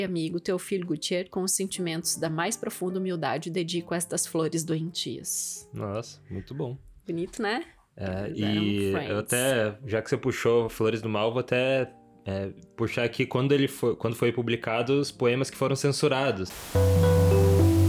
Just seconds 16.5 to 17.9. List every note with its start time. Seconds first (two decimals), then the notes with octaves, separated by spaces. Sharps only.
16.75 F#2 B4
16.96 E3
17.03 B4
17.17 F#2
17.31 G4
17.38 F#2
17.59 G2 E4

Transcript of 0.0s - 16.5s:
e amigo Teofilo Gautier, com os sentimentos da mais profunda humildade, dedico estas flores doentias. Nossa, muito bom. Bonito, né? É, e eu até, já que você puxou Flores do Mal, vou até é, puxar aqui quando ele foi, quando foi publicado os poemas que foram censurados.